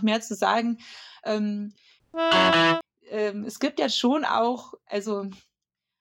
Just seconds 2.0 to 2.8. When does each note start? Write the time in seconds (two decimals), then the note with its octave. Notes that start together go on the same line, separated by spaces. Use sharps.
2.16 E4
2.33 F#2 F#3
2.54 E3